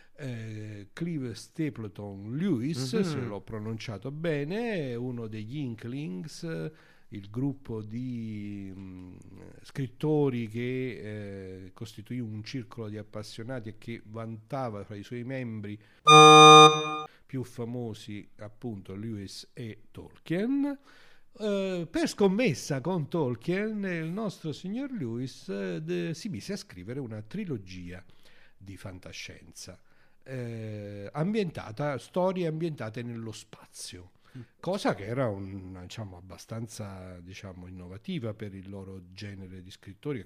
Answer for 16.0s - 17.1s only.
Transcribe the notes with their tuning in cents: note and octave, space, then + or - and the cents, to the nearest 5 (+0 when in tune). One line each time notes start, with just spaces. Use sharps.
D#3 -20 D#6 -40